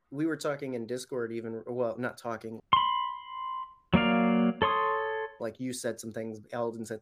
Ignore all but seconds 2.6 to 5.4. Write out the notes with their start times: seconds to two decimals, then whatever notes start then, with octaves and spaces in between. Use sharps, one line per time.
2.73 B5 C6
3.94 F#3 A#3 D5 F5
4.62 A4 C#5 C6 D#6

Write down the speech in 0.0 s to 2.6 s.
we were talking in Discord even. Well, not talking.